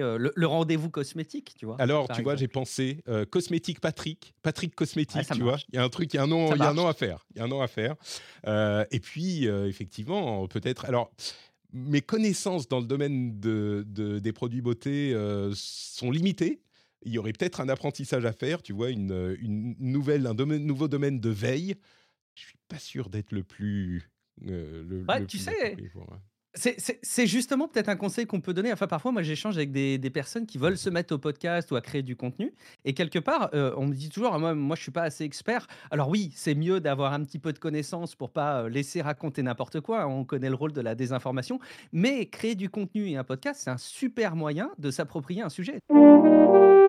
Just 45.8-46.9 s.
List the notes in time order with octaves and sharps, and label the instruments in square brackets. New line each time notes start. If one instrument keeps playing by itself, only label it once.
[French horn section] A#2 G3 A#3 D4
D#4
G4